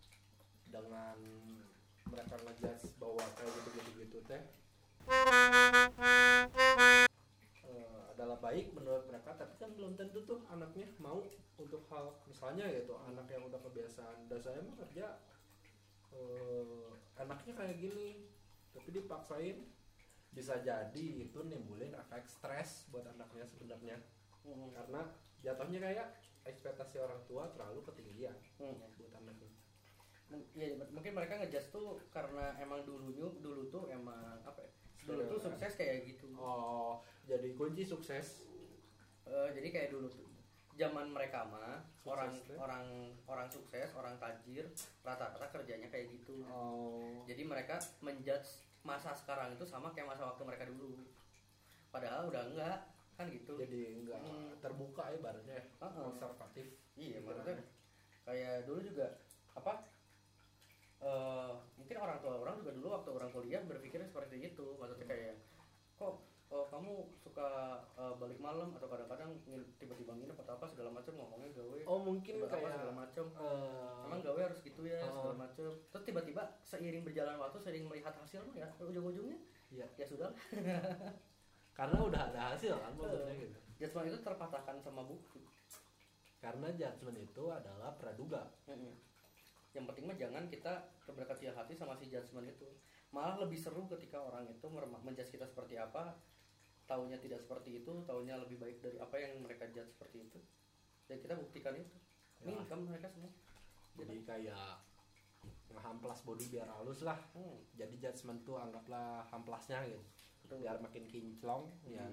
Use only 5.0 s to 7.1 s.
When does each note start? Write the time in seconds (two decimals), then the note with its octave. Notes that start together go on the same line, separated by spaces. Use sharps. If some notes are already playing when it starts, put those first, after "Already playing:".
5.10 C4
5.25 C4
5.30 B3
5.51 B3
5.73 B3
6.01 B3
6.57 C4
6.78 B3